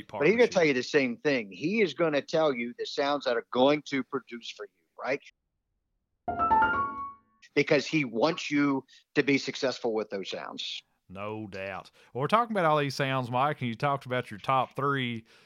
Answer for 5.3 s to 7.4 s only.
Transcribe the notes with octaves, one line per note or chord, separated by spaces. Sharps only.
F5
E6
A5
F6
C#6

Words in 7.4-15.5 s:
Because he wants you to be successful with those sounds. No doubt. Well, we're talking about all these sounds, Mike, and you talked about your top three.